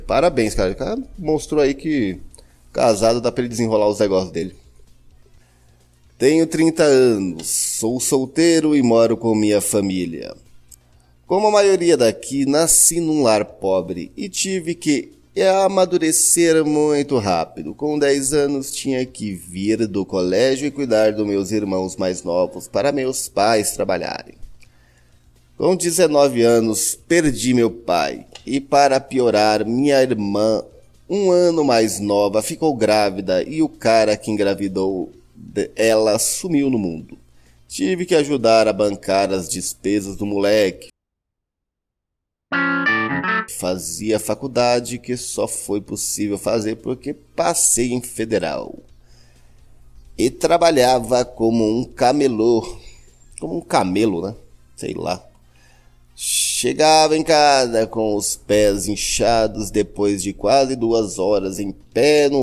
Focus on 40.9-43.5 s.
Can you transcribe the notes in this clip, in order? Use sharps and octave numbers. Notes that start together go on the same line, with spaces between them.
F3 C#4
A2 D5
F2 C#3
F#3 A3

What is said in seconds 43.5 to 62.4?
Fazia faculdade que só foi possível fazer porque passei em federal. E trabalhava como um camelô. Como um camelo, né? Sei lá. Chegava em casa com os pés inchados depois de quase duas horas em pé no